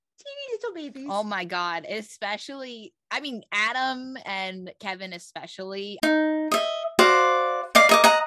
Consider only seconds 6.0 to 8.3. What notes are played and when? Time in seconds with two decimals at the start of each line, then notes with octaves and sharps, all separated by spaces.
6.03 D#4
6.51 D#5 E5
6.99 F#4 C5 D5 F5
7.75 D5 D#5 F5 D6
7.89 A#4 D#5 D6
8.04 D#5 F#5 A#5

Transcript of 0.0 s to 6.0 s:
teeny little babies. Oh my god, especially I mean Adam and Kevin especially.